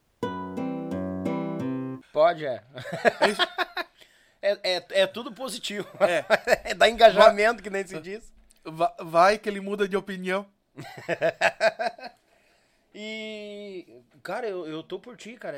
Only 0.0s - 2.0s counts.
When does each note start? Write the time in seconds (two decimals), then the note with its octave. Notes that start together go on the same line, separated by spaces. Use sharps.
0.23 F#2 B4
0.57 E3 G3 C4
0.91 F#2
1.25 E3 G3 C4
1.59 C3